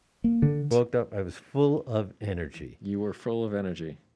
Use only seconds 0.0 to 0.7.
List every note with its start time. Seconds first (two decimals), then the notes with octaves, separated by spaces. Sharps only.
0.24 A#3
0.42 D3